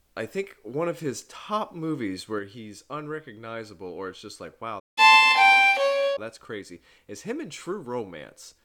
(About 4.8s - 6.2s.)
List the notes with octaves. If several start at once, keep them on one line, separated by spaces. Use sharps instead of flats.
A5 C6
G5
C#5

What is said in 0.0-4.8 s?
I think one of his top movies where he's unrecognizable, or it's just like, wow,